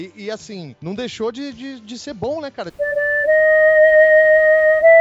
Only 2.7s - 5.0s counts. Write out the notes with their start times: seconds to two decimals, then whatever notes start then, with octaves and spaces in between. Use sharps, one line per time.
2.79 D5
2.95 D5
3.26 D#5
4.81 E5